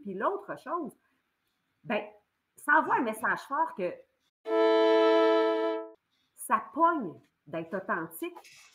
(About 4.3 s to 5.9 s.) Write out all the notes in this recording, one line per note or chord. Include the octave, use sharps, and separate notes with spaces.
E4 A4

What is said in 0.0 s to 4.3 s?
Puis l'autre chose, ben, ça envoie un message fort que